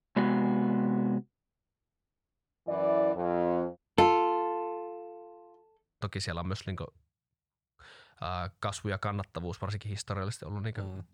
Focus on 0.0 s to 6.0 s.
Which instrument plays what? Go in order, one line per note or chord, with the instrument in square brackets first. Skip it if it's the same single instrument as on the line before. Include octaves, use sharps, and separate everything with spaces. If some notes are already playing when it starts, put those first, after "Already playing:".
[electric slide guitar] C3 G#3 B3 F#4
[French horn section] F#2 E3 E4 D5
F2
[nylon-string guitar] F4 [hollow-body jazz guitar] A4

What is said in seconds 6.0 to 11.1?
Toki siellä on myös niin kasvu ja kannattavuus varsinkin historiallisesti ollut niin mm.